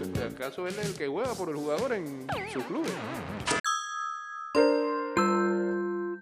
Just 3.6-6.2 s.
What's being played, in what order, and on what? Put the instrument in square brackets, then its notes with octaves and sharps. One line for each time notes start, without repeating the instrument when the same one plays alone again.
[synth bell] D#6 E6 G#6
[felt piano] D4 A#4 C5 [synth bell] C6
[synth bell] G3 G6 [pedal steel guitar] F4 E6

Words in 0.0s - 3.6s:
¿Acaso él es el que juega por el jugador en su club?